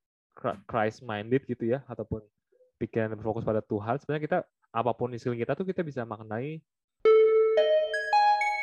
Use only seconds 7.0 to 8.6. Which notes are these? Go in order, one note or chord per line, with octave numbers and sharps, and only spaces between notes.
A4
D#5
G#6
G#5
C#7